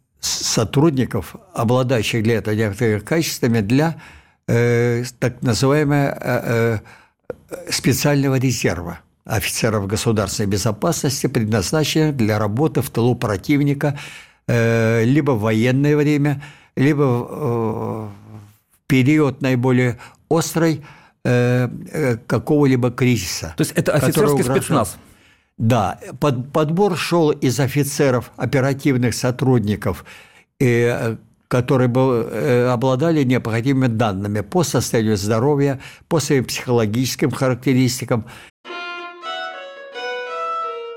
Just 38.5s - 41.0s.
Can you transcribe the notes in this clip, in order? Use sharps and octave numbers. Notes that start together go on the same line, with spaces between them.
F4
E5 F#5
C#5
B4 F#5
E5
A#4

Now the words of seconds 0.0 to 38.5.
сотрудников, обладающих для этого некоторыми качествами, для э, так называемого э, специального резерва офицеров государственной безопасности, предназначенных для работы в тылу противника либо в военное время, либо в период наиболее острой какого-либо кризиса. То есть это офицерский спецназ? Да, под, подбор шел из офицеров, оперативных сотрудников, э, которые был, э, обладали необходимыми данными по состоянию здоровья, по своим психологическим характеристикам,